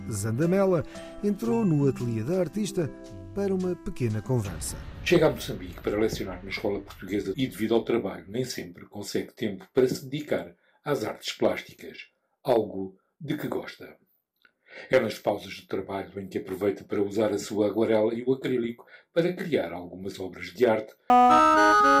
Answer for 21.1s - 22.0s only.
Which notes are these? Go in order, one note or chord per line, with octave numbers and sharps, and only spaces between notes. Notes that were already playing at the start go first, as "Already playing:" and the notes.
Already playing: B3
D#4 E6
G#4 F#6
C#4 F#6